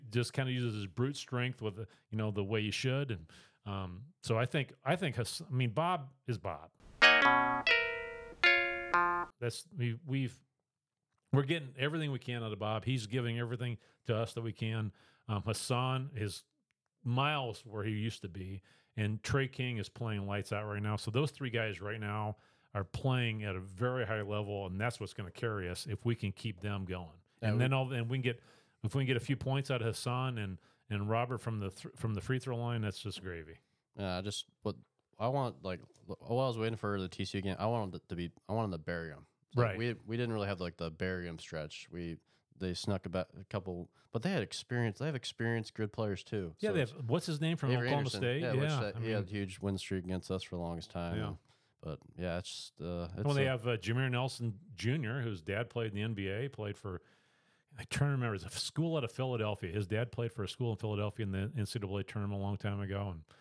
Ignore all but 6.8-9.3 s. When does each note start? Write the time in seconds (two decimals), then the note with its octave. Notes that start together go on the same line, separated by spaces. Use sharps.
7.02 A#3 D#4 C#5 D#5 F#5 G#5
7.22 B2 C#4
7.67 A#4 B4 E5
8.44 F4 C#5
8.94 F3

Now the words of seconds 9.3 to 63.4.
That's we we've we're getting everything we can out of Bob. He's giving everything to us that we can. Um, Hason is miles where he used to be, and Tre King is playing lights out right now. So those three guys right now are playing at a very high level, and that's what's going to carry us if we can keep them going. and then all and we can get if we can get a few points out of Hason and and Robert from the th- from the free throw line, that's just gravy. Yeah, I just what I want like while I was waiting for the TCU game, I wanted to be I wanted to bury them. Right. we we didn't really have like the bury 'em stretch. We they snuck about a couple, but they had experience. They have experienced good players too. Yeah, So they have what's his name from Avery Oklahoma Anderson, State? Yeah, Yeah, which that, I he had a huge win streak against us for the longest time. Yeah. And- but yeah, it's just uh, it's Well, they a- have uh, Jameer Nelson Jr., whose dad played in the NBA, played for, I trying to remember, it's a school out of Philadelphia. His dad played for a school in Philadelphia in the NCAA tournament a long time ago. And